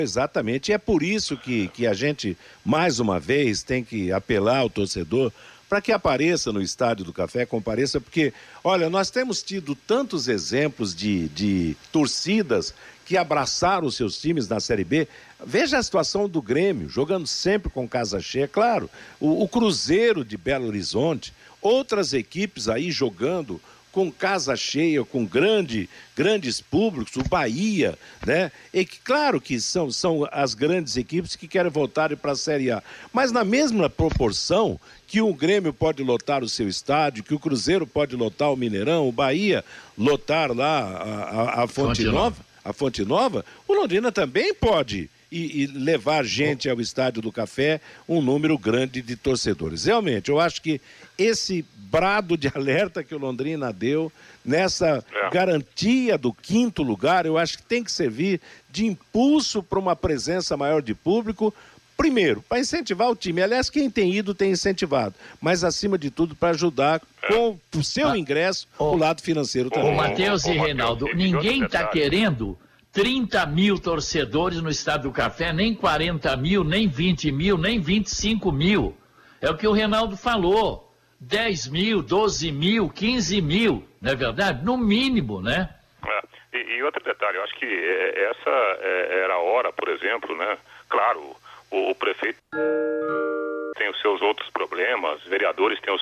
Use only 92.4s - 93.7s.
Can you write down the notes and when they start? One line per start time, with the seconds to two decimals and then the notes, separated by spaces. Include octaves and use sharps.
92.52 D#4 A#4 D5 F6 G#6
93.02 D#6
93.08 D#4 G4 A#4 D5 D6 F6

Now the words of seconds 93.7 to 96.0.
tem os seus outros problemas, vereadores têm os